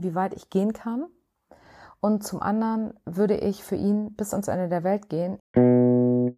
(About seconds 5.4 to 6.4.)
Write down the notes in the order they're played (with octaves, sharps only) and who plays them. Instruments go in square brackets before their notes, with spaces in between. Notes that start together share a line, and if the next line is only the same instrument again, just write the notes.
[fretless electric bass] B2